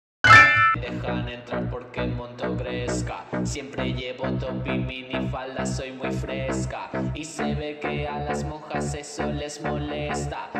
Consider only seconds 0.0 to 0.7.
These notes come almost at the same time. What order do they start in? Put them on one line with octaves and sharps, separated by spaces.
F#6 C7 E6 A6 D7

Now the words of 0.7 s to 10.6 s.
dejan entrar porque monto crezca. Siempre llevo top y minifalda, soy muy fresca. Y se ve que a las monjas eso les molesta.